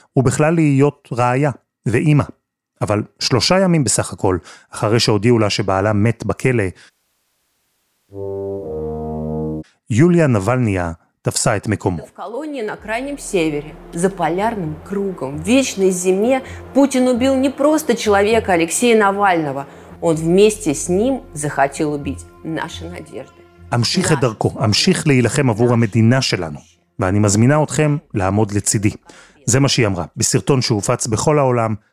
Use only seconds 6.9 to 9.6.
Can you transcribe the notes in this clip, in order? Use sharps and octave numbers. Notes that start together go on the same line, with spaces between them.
G2
D#2